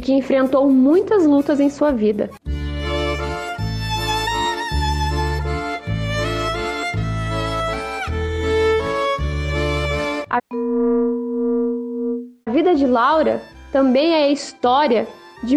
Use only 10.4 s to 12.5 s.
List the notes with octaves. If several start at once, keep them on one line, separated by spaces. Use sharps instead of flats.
B3 A#4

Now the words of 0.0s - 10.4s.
que enfrentou muitas lutas em sua vida. A